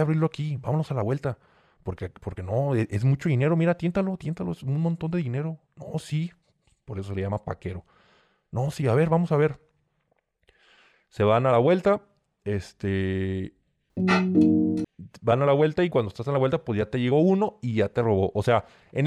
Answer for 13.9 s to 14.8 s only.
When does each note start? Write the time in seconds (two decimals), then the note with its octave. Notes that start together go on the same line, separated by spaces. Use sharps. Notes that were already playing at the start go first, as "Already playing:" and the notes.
13.97 F#3
14.35 A#3 D#4